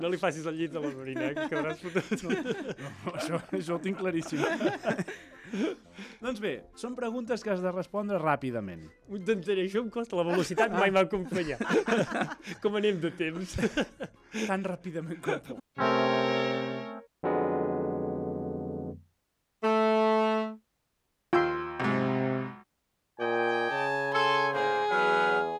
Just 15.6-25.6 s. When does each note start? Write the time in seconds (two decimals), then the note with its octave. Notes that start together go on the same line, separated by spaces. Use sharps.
15.78 C3 A3 C4 C#4 A#4 C#5
17.23 F2 D3 F#3 G#3 B3
19.63 A3
21.33 D#2 F4 G5 C6 E6
21.80 B1 G#2 C3
23.20 A#2 D5 D#5 G5 G#5
23.71 C#3 A5
24.13 A4 G#5 C6
24.53 A2 D3 A#3 G#4 C5
24.91 E2 F#3 B4 F6